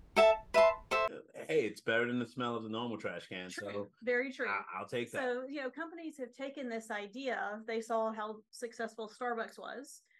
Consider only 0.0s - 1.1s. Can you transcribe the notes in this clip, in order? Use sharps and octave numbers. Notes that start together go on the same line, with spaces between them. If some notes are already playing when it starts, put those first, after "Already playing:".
A4 E5 A5
B4 E5 A5 C6
A4 C5 E5